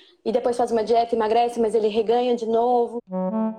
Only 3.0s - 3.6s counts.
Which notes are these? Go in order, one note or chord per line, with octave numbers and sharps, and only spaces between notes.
F#3
A3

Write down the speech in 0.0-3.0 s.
e depois faz uma dieta, emagrece, mas ele reganha de novo.